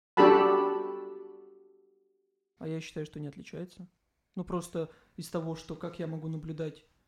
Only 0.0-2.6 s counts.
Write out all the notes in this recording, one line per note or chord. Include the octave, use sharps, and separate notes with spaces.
D4 F#4 G4 A4 A5 B5